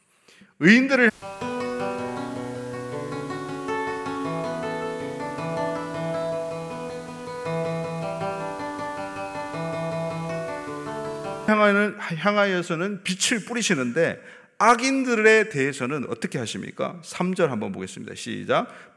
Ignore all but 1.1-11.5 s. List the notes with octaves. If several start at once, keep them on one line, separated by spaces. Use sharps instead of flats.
G3
B3
F#4
G3
B2
C#4
B2
B2
F#4
D3
C#4
F#4
C#4
A4
F#4
C#4
E3
B3
A4
A4
C#3
D4
E3
D4
E4
E3
E4
E3
E3
B3
B3
B3
B3
E3
E3
E3
G3
G3
D4
D4
D4
G3
G3
D4
E3
E3
E3
E3
F#4
D4
D3
A3
E4
G3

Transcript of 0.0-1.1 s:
의인들을